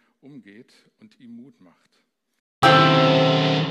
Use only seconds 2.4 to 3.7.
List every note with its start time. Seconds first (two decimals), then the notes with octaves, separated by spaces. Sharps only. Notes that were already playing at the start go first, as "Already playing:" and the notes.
2.63 C3 D#3 C4 C#4 E4 A4 G5 E6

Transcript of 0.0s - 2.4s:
umgeht und ihm Mut macht.